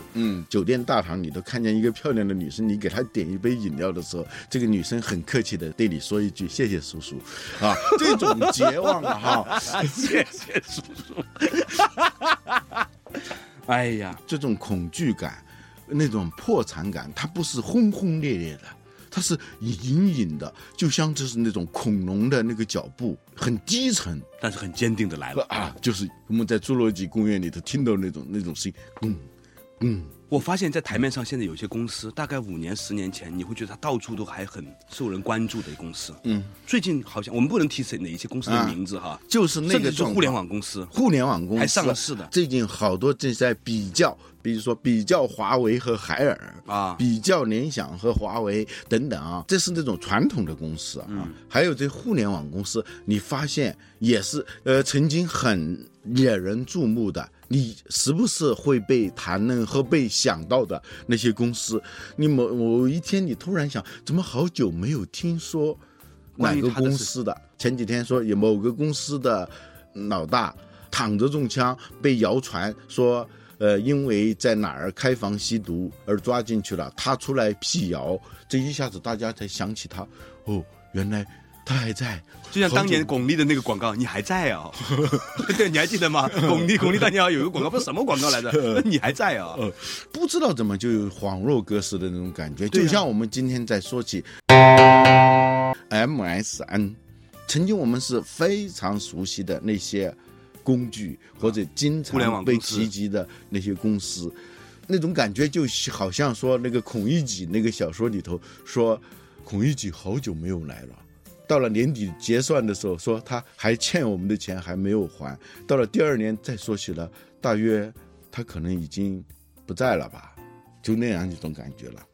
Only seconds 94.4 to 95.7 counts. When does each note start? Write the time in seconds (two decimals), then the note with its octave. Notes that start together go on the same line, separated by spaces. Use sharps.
94.49 C3
94.77 C3
95.05 C3